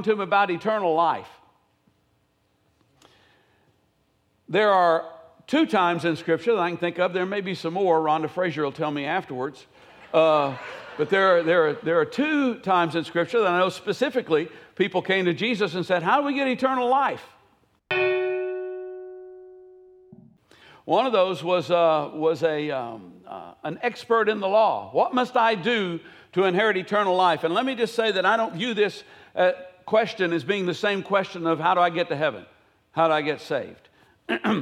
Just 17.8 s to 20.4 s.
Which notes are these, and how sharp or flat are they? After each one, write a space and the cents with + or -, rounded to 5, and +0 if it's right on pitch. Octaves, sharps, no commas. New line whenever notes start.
F#4 +0 D#5 -25 A5 -20